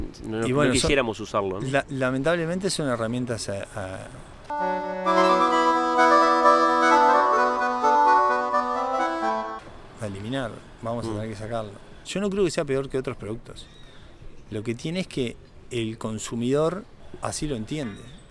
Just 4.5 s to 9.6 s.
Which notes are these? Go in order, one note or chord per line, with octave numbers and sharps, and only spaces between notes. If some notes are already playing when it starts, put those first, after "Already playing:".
Already playing: D4
F#3
F#3
E4 D6
C6
E6
B3 D6
D6
E4 B5
B3
E4 F#5
D5
B3 E5
E4 D5
B3
F#5
D4 E5
C5
F#4 D5
A4
B3 B4
B3 B4
D4 A4
F#4 B4
B3 B4
B3 D5
C4 E5
E5
E4 F#5
A3 G5